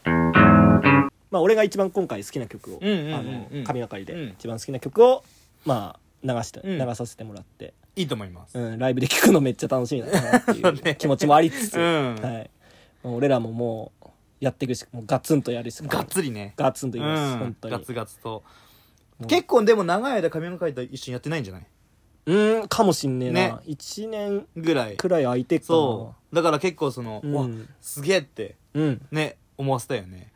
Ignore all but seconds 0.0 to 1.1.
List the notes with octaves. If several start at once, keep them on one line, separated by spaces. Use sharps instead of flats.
E2
E2 G#2 F#3
G2 C#3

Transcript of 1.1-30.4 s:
まあ俺が一番今回好きな曲を、あの、神がかりうんで一番好きな曲を、まあ、流して、うん流させてもらって、いいと思います。うん、ライブで聴くのめっちゃ楽しみだなっていう気持ちもありつつ、うんはい。俺らももう、やっていくし、もうガツンとやるしかないがっつりね。ガツンとう言います、ん本。当に。ガツガツと。結構でも長い間神がかりと一緒にやってないんじゃない？うん、かもしんねえねな。一年ぐらい。くらい空いてっかな。そう。だから結構その、うんうわ、すげえって、うん。ね、思わせたよね。